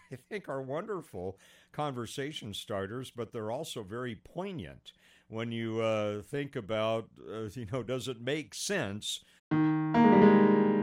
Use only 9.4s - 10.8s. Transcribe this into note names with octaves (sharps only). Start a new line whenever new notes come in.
D#3
A#3
G#3
G3
G#3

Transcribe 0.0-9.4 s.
I think are wonderful conversation starters, but they're also very poignant when you uh, think about, uh, you know, does it make sense?